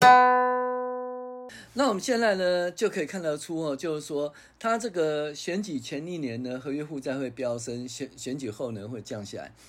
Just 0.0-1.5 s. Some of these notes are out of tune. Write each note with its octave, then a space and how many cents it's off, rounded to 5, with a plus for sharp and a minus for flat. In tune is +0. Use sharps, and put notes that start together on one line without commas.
B3 +25